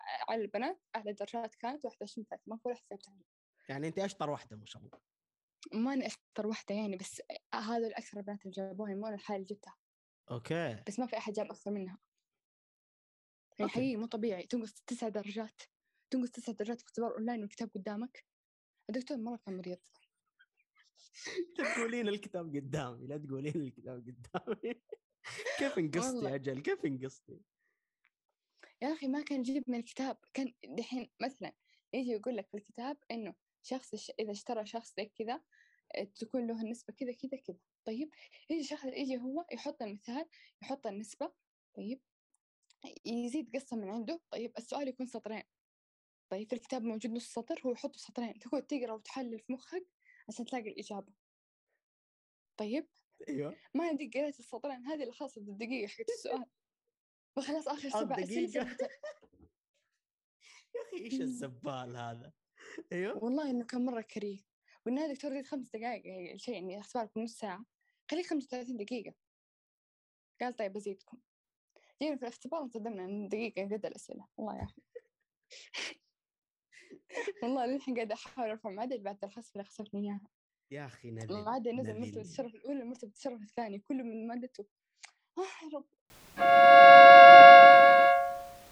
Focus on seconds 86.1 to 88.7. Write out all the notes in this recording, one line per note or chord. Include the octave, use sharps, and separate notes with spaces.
C#5 F5